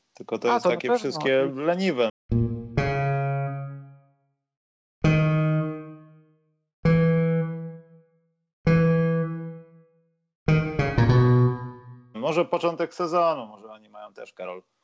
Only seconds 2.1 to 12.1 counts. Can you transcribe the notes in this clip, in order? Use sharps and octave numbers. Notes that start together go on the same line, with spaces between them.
A#2
C#3
D#3
E3
E3
D#3
C#3
A#2
B2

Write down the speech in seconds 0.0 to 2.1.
Tylko to A, jest to takie wszystkie leniwe.